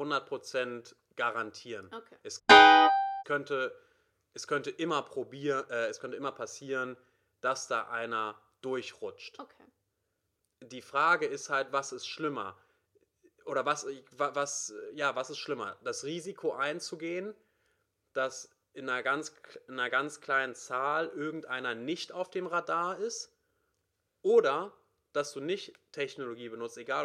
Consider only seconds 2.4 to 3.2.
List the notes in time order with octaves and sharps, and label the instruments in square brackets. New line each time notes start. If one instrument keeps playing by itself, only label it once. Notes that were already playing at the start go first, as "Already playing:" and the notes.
[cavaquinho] D#4 G#4 B4 D#5 G5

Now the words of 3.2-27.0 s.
könnte, es könnte immer probieren, äh, es könnte immer passieren, dass da einer durchrutscht. Okay. Die Frage ist halt, was ist schlimmer? Oder was, wa- was, ja, was ist schlimmer? Das Risiko einzugehen, dass in einer ganz, in einer ganz kleinen Zahl irgendeiner nicht auf dem Radar ist oder dass du nicht Technologie benutzt, egal